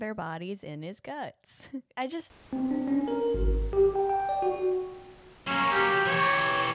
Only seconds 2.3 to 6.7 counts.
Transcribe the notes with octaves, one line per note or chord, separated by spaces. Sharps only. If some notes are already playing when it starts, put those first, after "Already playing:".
C4
D4
C#4
A#4
G#1
G4
G5
G5
D5
F#4
F#3 A#3 C#4
G4
E3 G4 C#5